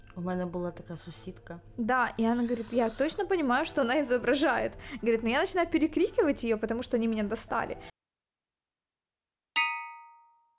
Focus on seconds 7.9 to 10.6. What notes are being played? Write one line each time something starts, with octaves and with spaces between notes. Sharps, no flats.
A#5 D#6 B6 C#7 D#7